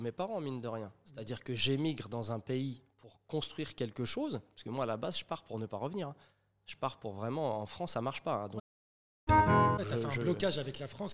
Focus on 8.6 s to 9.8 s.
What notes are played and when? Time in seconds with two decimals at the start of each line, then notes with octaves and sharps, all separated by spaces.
9.29 E2 G#2 D#4
9.46 G2 B2 E3 G#3